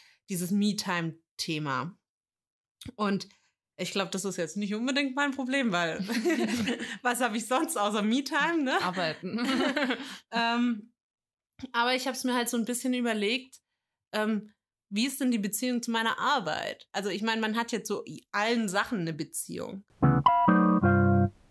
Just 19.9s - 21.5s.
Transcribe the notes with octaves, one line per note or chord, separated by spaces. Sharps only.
D2 C#3 E3 B3
F5 B5
F#3 A3 D#4 B4 C5 D5
C2 G2 F4 C5 F5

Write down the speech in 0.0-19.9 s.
dieses Me-Time-Thema. Und ich glaube, das ist jetzt nicht unbedingt mein Problem, weil was habe ich sonst außer Me-Time, ne? Arbeiten. ähm, aber ich habe es mir halt so ein bisschen überlegt, ähm, wie ist denn die Beziehung zu meiner Arbeit? Also ich meine, man hat jetzt so allen Sachen eine Beziehung.